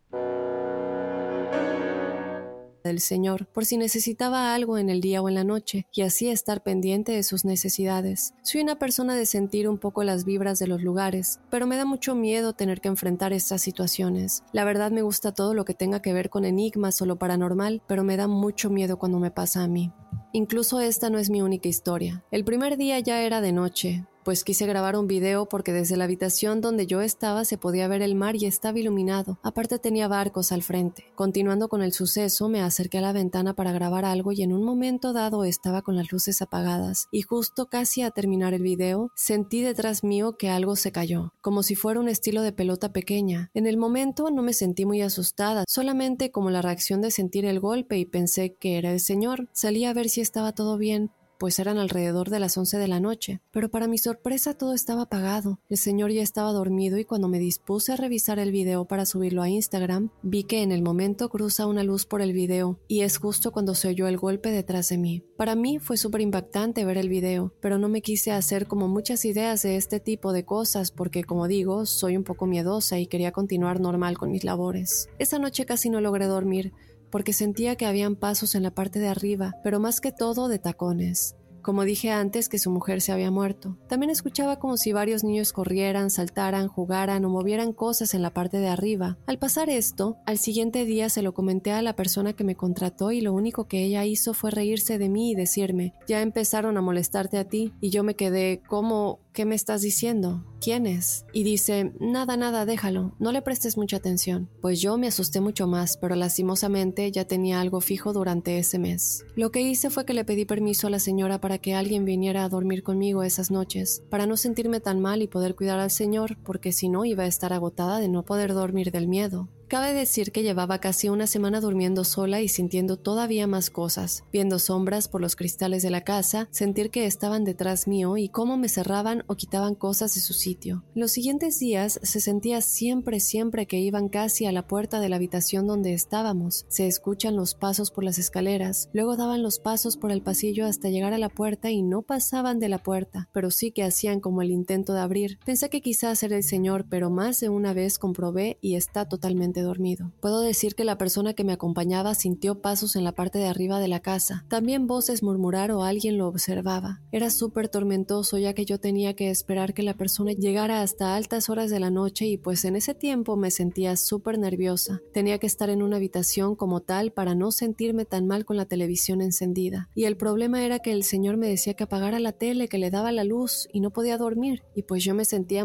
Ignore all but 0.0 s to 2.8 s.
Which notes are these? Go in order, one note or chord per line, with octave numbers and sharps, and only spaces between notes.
F#2 B2
D4 D#4 C#5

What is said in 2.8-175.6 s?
del señor, por si necesitaba algo en el día o en la noche y así estar pendiente de sus necesidades. Soy una persona de sentir un poco las vibras de los lugares, pero me da mucho miedo tener que enfrentar estas situaciones. La verdad me gusta todo lo que tenga que ver con enigmas o lo paranormal, pero me da mucho miedo cuando me pasa a mí. Incluso esta no es mi única historia. El primer día ya era de noche, pues quise grabar un video porque desde la habitación donde yo estaba se podía ver el mar y estaba iluminado. Aparte tenía barcos al frente. Continuando con el suceso, me acerqué a la ventana para grabar algo y en un momento dado estaba con las luces apagadas y justo casi a terminar el video sentí detrás mío que algo se cayó, como si fuera un estilo de pelota pequeña. En el momento no me sentí muy asustada, solamente como la reacción de sentir el golpe y pensé que era el señor. Salí a ver si estaba todo bien, pues eran alrededor de las once de la noche, pero para mi sorpresa todo estaba apagado. El señor ya estaba dormido y cuando me dispuse a revisar el video para subirlo a Instagram, vi que en el momento cruza una luz por el video y es justo cuando se oyó el golpe detrás de mí. Para mí fue súper impactante ver el video, pero no me quise hacer como muchas ideas de este tipo de cosas porque como digo, soy un poco miedosa y quería continuar normal con mis labores. Esa noche casi no logré dormir, porque sentía que habían pasos en la parte de arriba, pero más que todo de tacones. Como dije antes que su mujer se había muerto. También escuchaba como si varios niños corrieran, saltaran, jugaran o movieran cosas en la parte de arriba. Al pasar esto, al siguiente día se lo comenté a la persona que me contrató y lo único que ella hizo fue reírse de mí y decirme, ya empezaron a molestarte a ti y yo me quedé como ¿Qué me estás diciendo? ¿Quién es? Y dice, nada, nada, déjalo, no le prestes mucha atención. Pues yo me asusté mucho más, pero lastimosamente ya tenía algo fijo durante ese mes. Lo que hice fue que le pedí permiso a la señora para que alguien viniera a dormir conmigo esas noches, para no sentirme tan mal y poder cuidar al señor, porque si no iba a estar agotada de no poder dormir del miedo. Cabe decir que llevaba casi una semana durmiendo sola y sintiendo todavía más cosas, viendo sombras por los cristales de la casa, sentir que estaban detrás mío y cómo me cerraban o quitaban cosas de su sitio. Los siguientes días se sentía siempre, siempre que iban casi a la puerta de la habitación donde estábamos. Se escuchan los pasos por las escaleras, luego daban los pasos por el pasillo hasta llegar a la puerta y no pasaban de la puerta, pero sí que hacían como el intento de abrir. Pensé que quizás era el señor, pero más de una vez comprobé y está totalmente dormido. Puedo decir que la persona que me acompañaba sintió pasos en la parte de arriba de la casa, también voces murmurar o alguien lo observaba. Era súper tormentoso ya que yo tenía que esperar que la persona llegara hasta altas horas de la noche y pues en ese tiempo me sentía súper nerviosa. Tenía que estar en una habitación como tal para no sentirme tan mal con la televisión encendida. Y el problema era que el señor me decía que apagara la tele, que le daba la luz y no podía dormir. Y pues yo me sentía